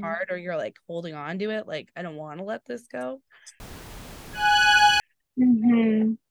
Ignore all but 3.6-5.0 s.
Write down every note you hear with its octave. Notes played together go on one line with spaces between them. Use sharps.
G#5 F#6